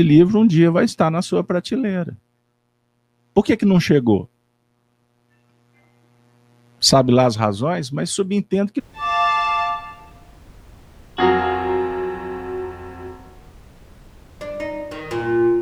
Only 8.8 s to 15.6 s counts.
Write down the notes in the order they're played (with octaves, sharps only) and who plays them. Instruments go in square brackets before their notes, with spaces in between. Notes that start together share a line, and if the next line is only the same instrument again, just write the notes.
[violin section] F5 A5 [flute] D6
[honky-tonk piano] F2 F#3 [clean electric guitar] F#4 G#4 A#4
[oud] D4
D#4
D#3
A#2